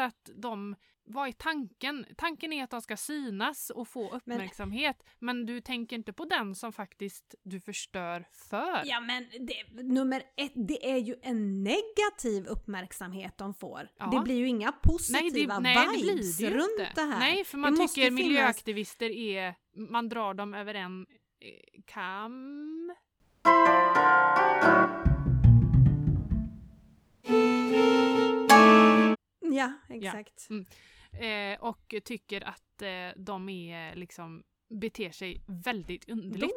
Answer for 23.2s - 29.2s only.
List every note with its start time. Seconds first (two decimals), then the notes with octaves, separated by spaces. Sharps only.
23.45 E4 C5 B5 C6
23.65 F3 D5
23.95 D3 A#4
24.36 F#4 G4
24.61 A2 D#3 F#3 E4
25.05 C#3
25.26 B1
25.44 A#2
25.62 E3
25.73 C3
25.86 D3
26.07 F#2
26.19 G#3
26.31 A3
27.26 B3 A4
27.71 C4 A4 A#4
28.49 A3 D#4 E4 C#5 D5 G#5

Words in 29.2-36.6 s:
Ja, exakt. Mm. Eh, och tycker att eh, de är liksom beter sig väldigt underligt.